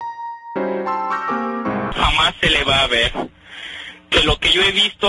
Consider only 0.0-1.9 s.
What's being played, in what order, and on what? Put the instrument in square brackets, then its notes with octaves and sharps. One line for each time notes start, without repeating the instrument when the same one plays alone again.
[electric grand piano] A#5
G3 C#4 D#4 E4 F#4 C5
G5 A5 C6 E6
C#6 D6 E6 F6 G6 A#6
A#3 C4 G4 A#4 G#5 D6
C2 G#2 G#3 C4 E4 C#6